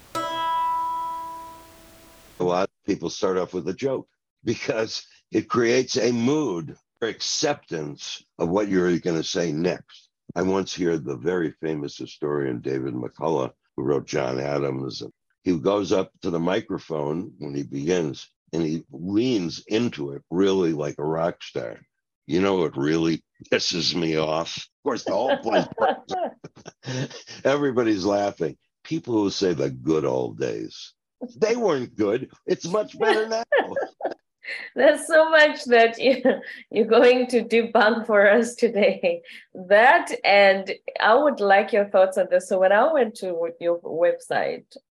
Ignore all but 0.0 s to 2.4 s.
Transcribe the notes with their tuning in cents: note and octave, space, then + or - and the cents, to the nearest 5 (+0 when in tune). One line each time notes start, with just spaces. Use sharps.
E4 -5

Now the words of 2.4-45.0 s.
hmm. lot of people start off with a joke because it creates a mood or acceptance of what you're going to say next. I once heard the very famous historian David McCullough, who wrote John Adams. He goes up to the microphone when he begins and he leans into it really like a rock star. You know, it really pisses me off. Of course, the whole place, everybody's laughing. People who say the good old days, they weren't good. It's much better now. There's so much that you, you're going to debunk for us today. That, and I would like your thoughts on this. So, when I went to your website,